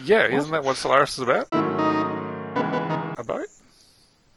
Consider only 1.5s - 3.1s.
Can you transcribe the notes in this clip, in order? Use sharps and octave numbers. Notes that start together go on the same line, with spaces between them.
G#2 D#3 F#3 A3 C#4 E4
D#4
C#2 C#3 E3 G#3 B3
B3
D#3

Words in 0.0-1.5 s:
Yeah, isn't that what Solaris is about?